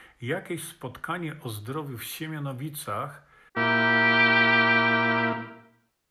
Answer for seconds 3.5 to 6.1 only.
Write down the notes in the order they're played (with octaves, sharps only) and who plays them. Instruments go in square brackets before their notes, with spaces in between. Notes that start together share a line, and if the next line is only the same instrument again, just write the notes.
[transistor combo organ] A#2 A#3 E4 [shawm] G4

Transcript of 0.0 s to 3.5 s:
jakieś spotkanie o zdrowiu w Siemianowicach,